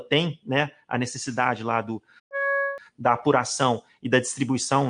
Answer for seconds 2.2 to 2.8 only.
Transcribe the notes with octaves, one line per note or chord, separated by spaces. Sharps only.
C#5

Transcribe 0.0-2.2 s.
tem né, a necessidade lá do,